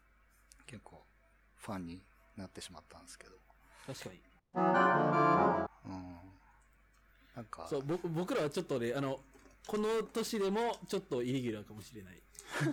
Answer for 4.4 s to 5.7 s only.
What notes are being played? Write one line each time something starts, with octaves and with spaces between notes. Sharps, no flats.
E3 F#3 B3
C#3 F#3 F4 D5 G5 F#6
D3 D#3 F3 A#3
D3 F3 E4 F4 D6 F6
F2 C#3 F#3 G#3
E4